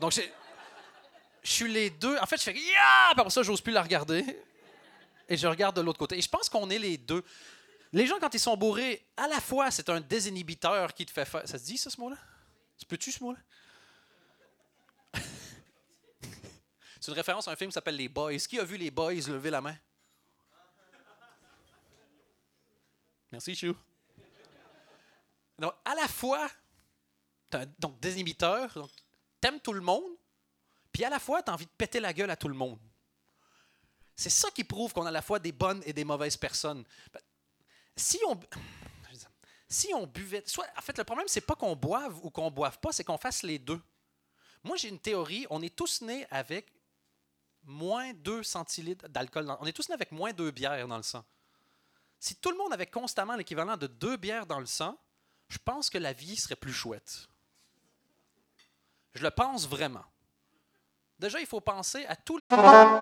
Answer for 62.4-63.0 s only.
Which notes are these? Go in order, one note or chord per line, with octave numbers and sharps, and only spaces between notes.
B3
G#3
G3
C#4
A3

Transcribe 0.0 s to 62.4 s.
Donc, j'ai. Je suis les deux. En fait, je fais après ça, j'ose plus la regarder. Et je regarde de l'autre côté. Et je pense qu'on est les deux. Les gens, quand ils sont bourrés, à la fois, c'est un désinhibiteur qui te fait faire. Ça se dit, ça, ce mot-là? Tu peux-tu, ce mot-là? c'est une référence à un film qui s'appelle Les Boys. Qui a vu Les Boys? Levez la main? Merci, Chou. Donc, à la fois, t'as un donc, désinhibiteur, donc, t'aimes tout le monde, puis à la fois, t'as envie de péter la gueule à tout le monde. C'est ça qui prouve qu'on a à la fois des bonnes et des mauvaises personnes. Ben, si on. Si on buvait. Soit, en fait, le problème, c'est pas qu'on boive ou qu'on boive pas, c'est qu'on fasse les deux. Moi, j'ai une théorie. On est tous nés avec moins 2 centilitres d'alcool. On est tous nés avec moins 2 bières dans le sang. Si tout le monde avait constamment l'équivalent de deux bières dans le sang, je pense que la vie serait plus chouette. Je le pense vraiment. Déjà, il faut penser à toutes